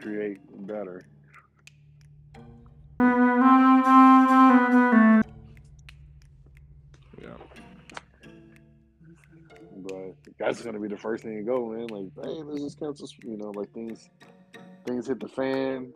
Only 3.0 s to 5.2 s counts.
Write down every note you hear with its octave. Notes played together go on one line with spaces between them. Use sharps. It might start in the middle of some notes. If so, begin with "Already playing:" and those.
Already playing: B3
C4
C4
C4
B3
B3
A3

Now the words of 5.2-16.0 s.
Yeah. But that's gonna be the first thing to go, man. Like, hey, this is just cancel. You know, like things, things hit the fan,